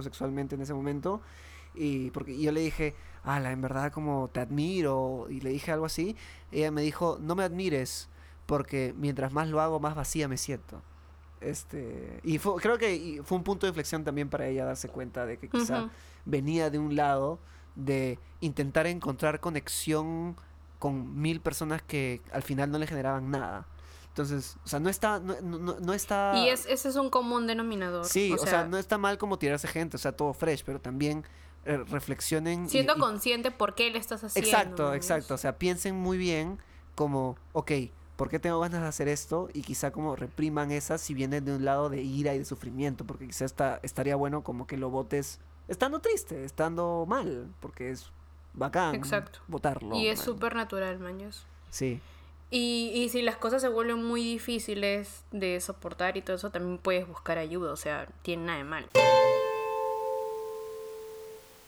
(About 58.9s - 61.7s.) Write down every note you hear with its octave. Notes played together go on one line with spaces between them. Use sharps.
A4 C5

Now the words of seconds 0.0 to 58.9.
sexualmente en ese momento. Y porque y yo le dije, ala, en verdad como te admiro, y le dije algo así. Ella me dijo, no me admires, porque mientras más lo hago, más vacía me siento. Este, y fue- creo que y fue un punto de inflexión también para ella darse cuenta de que quizá venía de un lado de intentar encontrar conexión con mil personas que al final no le generaban nada. Entonces, o sea, no está, no, no- no- está... Y es, ese es un común denominador. Sí, o sea, no está mal como tirarse gente, o sea, todo fresh, pero también eh, reflexionen. y- siendo y- consciente por qué le estás haciendo. Exacto, exacto. O sea, piensen muy bien como, ok, ¿por qué tengo ganas de hacer esto? Y quizá como repriman esas si vienen de un lado de ira y de sufrimiento, porque quizá está, estaría bueno como que lo votes estando triste, estando mal, porque es bacán Exacto. votarlo. Y es súper natural, maños. Sí, Y, y si las cosas se vuelven muy difíciles de soportar y todo eso, también puedes buscar ayuda, o sea, tiene nada de malo.